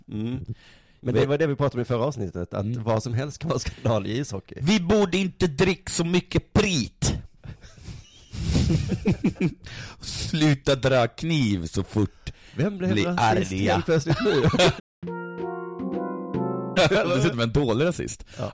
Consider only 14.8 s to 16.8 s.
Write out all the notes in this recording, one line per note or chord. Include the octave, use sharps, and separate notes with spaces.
F3 A#4
F4 F#4 A#4
F#3 G3 C4
D#4 F4 B4
C3 F#3 G#3 C4 F4 A4